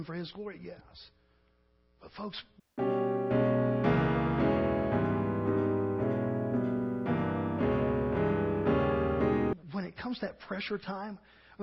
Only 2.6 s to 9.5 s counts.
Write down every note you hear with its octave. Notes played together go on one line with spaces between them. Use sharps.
B2 G3 C#4 G4
B1 B2 G#3 C#4
C#2 C#3 E3 A#3
E2 B2 G#3 C#4 E4
G#2 E3 G3 B3
G#2 G3 B3 D#4 G4
B1 B2 G#3 C#4 E4
B2 G3 B3
G1 G2 E3 A#3
C#2 B2 G#3 C#4
G2 E3 G#3
D#2 C#3 G3 C#4
B2 G#3 D#4 G4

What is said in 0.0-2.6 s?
and for His glory? Yes. But, folks,